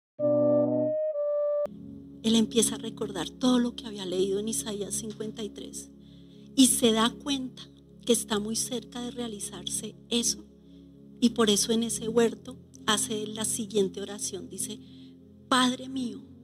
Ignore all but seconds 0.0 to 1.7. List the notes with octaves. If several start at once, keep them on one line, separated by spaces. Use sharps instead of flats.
B2 B3 D4 D5
D#5
D5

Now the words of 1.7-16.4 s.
él empieza a recordar todo lo que había leído en Isaías 53 y se da cuenta que está muy cerca de realizarse eso. Y por eso en ese huerto hace la siguiente oración. Dice, Padre mío,